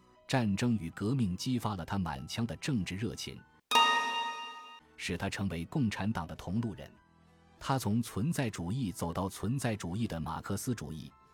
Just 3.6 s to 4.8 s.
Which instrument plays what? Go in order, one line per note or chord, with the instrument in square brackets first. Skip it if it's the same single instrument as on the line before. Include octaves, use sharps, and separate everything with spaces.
[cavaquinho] A#5 D#6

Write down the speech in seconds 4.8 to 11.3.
使他成为共产党的同路人。他从存在主义走到存在主义的马克思主义，